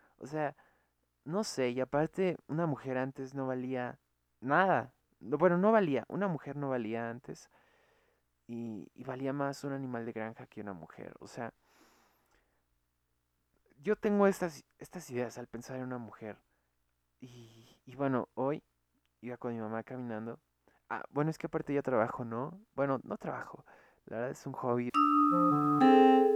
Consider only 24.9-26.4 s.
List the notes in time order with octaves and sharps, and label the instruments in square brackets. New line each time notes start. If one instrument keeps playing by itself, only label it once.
[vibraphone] D4 D#6 E6
[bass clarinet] F3
D3
[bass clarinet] C4 [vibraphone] G#4 A4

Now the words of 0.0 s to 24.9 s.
O sea, no sé, y aparte una mujer antes no valía nada. Bueno, no valía, una mujer no valía antes y, valía más un animal de granja que una mujer. O sea, yo tengo estas, estas ideas al pensar en una mujer. Y, y bueno, hoy iba con mi mamá caminando. Ah, bueno, es que aparte ya trabajo, ¿no? Bueno, no trabajo. La verdad es un hobby.